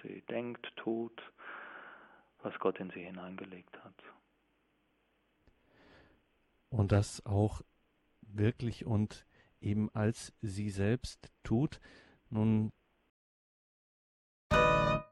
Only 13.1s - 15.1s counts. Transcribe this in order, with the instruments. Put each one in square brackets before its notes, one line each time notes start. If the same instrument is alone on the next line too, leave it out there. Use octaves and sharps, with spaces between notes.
[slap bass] D1 A1 D2 [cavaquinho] B4 D5 [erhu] D#5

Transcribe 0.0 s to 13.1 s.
sie denkt, tut, was Gott in sie hineingelegt hat und das auch wirklich und eben als sie selbst tut. Nun